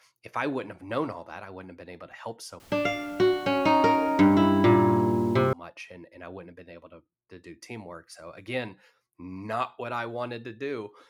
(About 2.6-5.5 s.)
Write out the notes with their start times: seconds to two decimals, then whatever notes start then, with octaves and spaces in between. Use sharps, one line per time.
2.72 D4
2.85 F5
3.20 F#4
3.46 C#4
3.65 D#4
3.84 A#4
4.19 G2
4.37 E4
4.64 A#2
5.35 C3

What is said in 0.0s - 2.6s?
if I wouldn't have known all that, I wouldn't have been able to help so